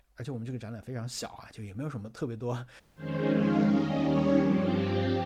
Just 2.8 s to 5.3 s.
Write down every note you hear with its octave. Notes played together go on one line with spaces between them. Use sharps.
F2 D#3 G#3 C#4 C5
F5
D#2 D#3 G3 C#4 D#5
C#5
G2 F3 C4 G4